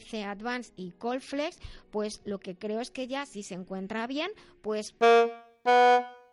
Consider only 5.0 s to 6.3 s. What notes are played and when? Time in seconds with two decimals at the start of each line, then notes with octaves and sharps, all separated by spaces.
5.02 A#3
5.67 B3